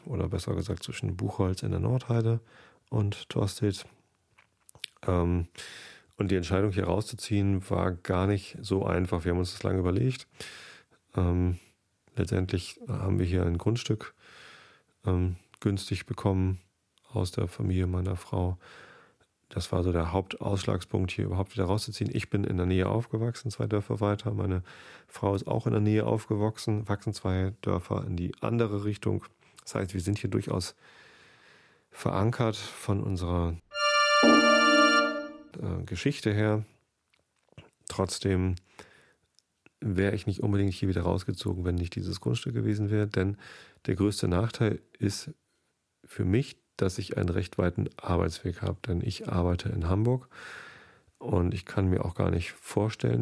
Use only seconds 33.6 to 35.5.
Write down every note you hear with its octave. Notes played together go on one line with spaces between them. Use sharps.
D5 F6
A#3 D4 D#4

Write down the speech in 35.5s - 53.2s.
äh, Geschichte her. Trotzdem wäre ich nicht unbedingt hier wieder rausgezogen, wenn nicht dieses Grundstück gewesen wäre. Denn der größte Nachteil ist für mich dass ich einen recht weiten Arbeitsweg habe, denn ich arbeite in Hamburg und ich kann mir auch gar nicht vorstellen,